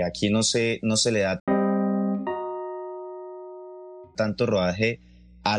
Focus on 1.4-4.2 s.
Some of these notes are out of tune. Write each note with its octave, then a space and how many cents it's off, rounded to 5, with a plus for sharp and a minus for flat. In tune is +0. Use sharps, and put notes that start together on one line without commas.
G3 +20 C4 +0 D#5 +0
F#4 -20 D#5 +0 A#5 +0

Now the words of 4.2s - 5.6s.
tanto rodaje a